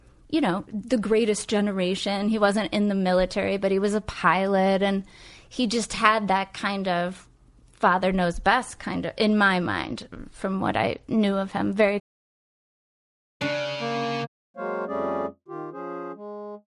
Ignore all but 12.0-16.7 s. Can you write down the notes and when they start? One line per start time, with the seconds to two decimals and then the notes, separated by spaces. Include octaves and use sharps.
13.41 C#3 D4
13.80 A#3
14.57 F#3 G#3 A#3 C5 C#5 F5
14.88 F2 G3 A3 C#4 G#4 D5
15.48 D#3 F4 G4
15.73 F3 C#4 G#4 C5
16.15 G#3